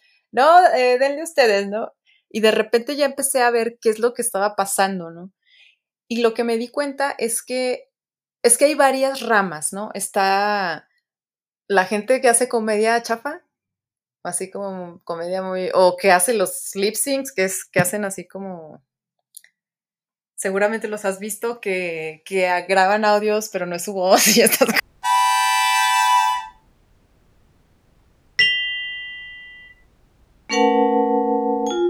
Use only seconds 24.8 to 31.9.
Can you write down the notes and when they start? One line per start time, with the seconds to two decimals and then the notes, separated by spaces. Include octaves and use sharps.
25.05 G5 A5 B5
28.39 B6 F7 G7
30.50 A3 C#4 A#4 B4 F#5 A5
31.67 F4 G#5